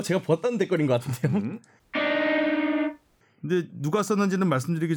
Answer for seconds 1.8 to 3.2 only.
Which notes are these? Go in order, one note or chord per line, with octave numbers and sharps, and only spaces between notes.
D4 D#4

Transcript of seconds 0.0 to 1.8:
제가 봤다는 댓글인 것 같은데요. 음?